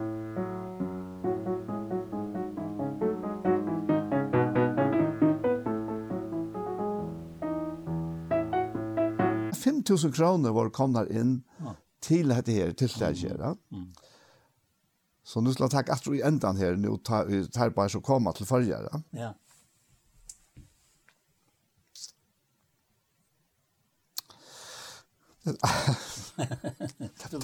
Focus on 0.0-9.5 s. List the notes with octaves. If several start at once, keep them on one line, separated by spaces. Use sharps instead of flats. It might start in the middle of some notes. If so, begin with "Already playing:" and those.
Already playing: A2
F#3
F#2
A2 F#3 F#4
F#3 F#4
A2 G#3 G#4
F#3 F#4
G#2 G#3 G#4
F#3 F#4
G#2 E3 E4
C#3 C#4
F#3 A3 A4
G#3 G#4
G#2 F#3 F#4
E3 E4
G#2 D#3 D#4
C#3 C#4
G#2 B2 B3
B2 B3
A2 C#3 C#4
E4
D#3 D#4
A2 D#3 D#4
B3 B4
A2 A3 A4
A3 A4
A2 F#3 F#4
E3 E4
F#3 G#4
F#4
G#3 G#4
E2
E3 D#4 D#5
E2
A2 E4 E5
F#4 F#5
A2
E4 E5
A2 F#3 F#4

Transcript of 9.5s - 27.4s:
5.000 kroner var kommet inn ja. til dette her, til det her. Ja. Mm. Så nu skal jeg takke etter i enden her, nå tar jeg bare så komme til følgere. Ja. det